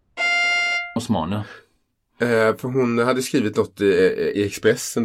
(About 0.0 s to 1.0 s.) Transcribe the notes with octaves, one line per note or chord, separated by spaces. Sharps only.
F5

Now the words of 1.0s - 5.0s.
Osman, ja. Eh, för hon hade skrivit något i, i Expressen